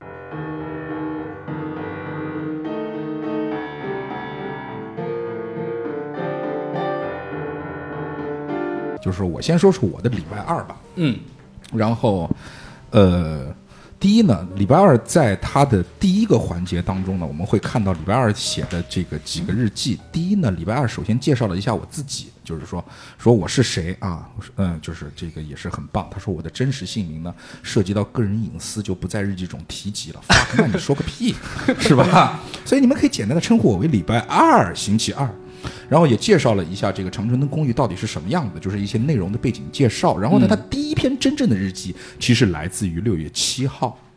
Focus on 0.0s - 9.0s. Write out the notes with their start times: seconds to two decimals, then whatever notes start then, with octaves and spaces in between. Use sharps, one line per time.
0.01 F1
0.31 D#2 D#3
0.60 F1
0.89 D#2 D#3
1.18 G1
1.48 F2 D#3
1.76 G1
2.06 F2 D#3
2.35 D#3
2.64 A3 D#4
2.94 D#3
3.22 A3 D#4
3.51 D2
3.81 C3 G3
4.10 D2
4.39 C3 G3
4.68 A2
4.97 F3 A#3
5.27 A2
5.56 F3 A#3
5.85 D3
6.14 F3 C4 G4 D5
6.43 D3
6.73 F3 C4 G4 D5
7.02 F1
7.31 D#2 D3
7.60 F1
7.90 D#2 D3
8.19 D3
8.48 G3 D4 F4
8.77 D3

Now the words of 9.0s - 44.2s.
就是我先说说我的礼拜二吧。嗯然后，呃，第一呢，礼拜二在他的第一个环节当中呢，我们会看到礼拜二写的这个几个日记。第一呢，礼拜二首先介绍了一下我自己，就是说说我是谁啊，嗯，就是这个也是很棒。他说我的真实姓名呢，涉及到个人隐私，就不在日记中提及了。fuck，那你说个屁，是吧？所以你们可以简单的称呼我为礼拜二，星期二。然后也介绍了一下这个长春的公寓到底是什么样子，就是一些内容的背景介绍。然后呢，他第一篇真正的日记其实来自于六月七号